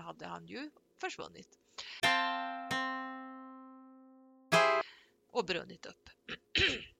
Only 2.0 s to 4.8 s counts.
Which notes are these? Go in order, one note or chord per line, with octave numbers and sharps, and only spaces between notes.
C4 C5 F5 G5 A5
C4
E4 G4 G#4 C5 E5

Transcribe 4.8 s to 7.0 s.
och brunnit upp.